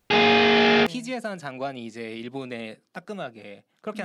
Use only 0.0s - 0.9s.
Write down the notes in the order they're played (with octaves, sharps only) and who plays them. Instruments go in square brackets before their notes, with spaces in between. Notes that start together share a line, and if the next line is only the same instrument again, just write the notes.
[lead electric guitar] A#3 G#4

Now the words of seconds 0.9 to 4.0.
피지에산 장관이 이제 일본에 따끔하게 그렇게 음.